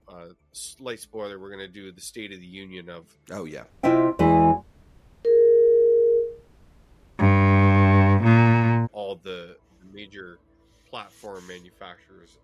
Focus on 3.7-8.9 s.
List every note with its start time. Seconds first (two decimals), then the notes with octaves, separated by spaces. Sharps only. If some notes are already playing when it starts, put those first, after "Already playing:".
3.83 C3 E4 F4 D#5 E5 G5
4.19 E2 E3 G#3 F#4
5.25 G#4 A#4
7.19 G2
8.24 A#2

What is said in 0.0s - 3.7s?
Uh slight spoiler we're going to do the state of the union of oh yeah.